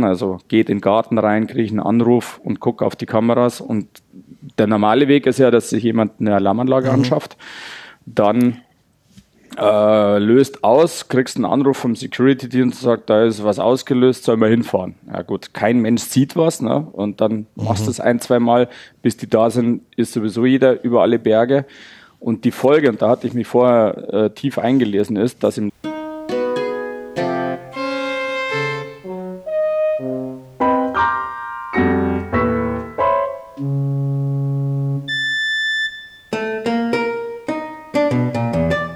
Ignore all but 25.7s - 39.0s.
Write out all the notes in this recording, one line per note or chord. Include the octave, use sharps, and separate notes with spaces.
D#4
B3 F#4
G#4 G#5
C3 F3 G4 A4
C#4 C5
C#3 A4
F#3
D#5
C3
C4 B4 D#5 G5 B5
A#5 C6 D6 F6 G6
F2 G3 F#4 A#6 C#7
D#2 A2 B4 C#6 E6 B6
C5 C#5 E5 B5 C6
C#3
A6
A3
A#3
A#4
D#4
D4
B2
A#2
E2
D5